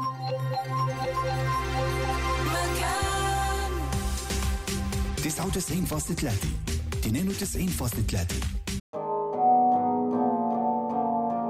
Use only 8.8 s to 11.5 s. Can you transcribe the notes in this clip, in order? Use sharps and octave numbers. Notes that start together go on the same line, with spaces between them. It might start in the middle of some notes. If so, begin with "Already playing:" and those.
D#3 G#3 D4
B2 F#3 B3
G#2 F#3 B3
A#2 F3 B3
D3 F#3 D4
F#2 D3 F3 A#3
F3 A#3 F4 G#4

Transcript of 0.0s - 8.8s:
مكان 99.3 92.3